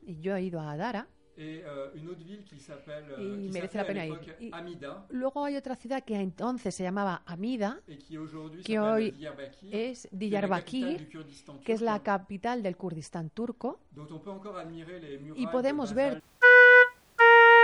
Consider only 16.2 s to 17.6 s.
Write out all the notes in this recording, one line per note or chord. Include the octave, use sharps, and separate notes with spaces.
B4
A#4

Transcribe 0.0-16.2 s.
y yo he ido a Dara et euh, une autre ville qui s'appelle euh, y merece la pena ir. Y Amida. Luego hay otra ciudad que entonces se llamaba Amida, qui que hoy Diyarbakir, es Diyarbakir, que es la capital del Kurdistán turco. Y podemos ver